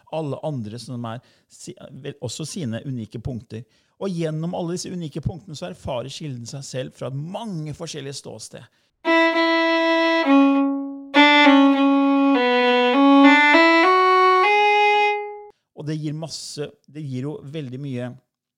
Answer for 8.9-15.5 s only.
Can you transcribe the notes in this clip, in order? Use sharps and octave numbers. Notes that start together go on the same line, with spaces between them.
E4
E4
C#4
D4
C#4
C#4
B3
C#4
D4
E4
F#4
G#4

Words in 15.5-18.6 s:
Og det gir masse Det gir jo veldig mye